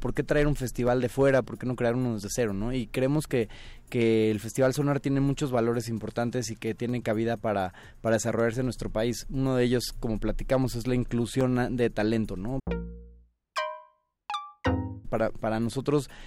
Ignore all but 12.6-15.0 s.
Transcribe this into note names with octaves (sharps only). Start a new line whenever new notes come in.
A#1 A#4
D#5 B5 C6 G6 D7
G#5 D6
F2 G#2 C4 B4 A#5 A#6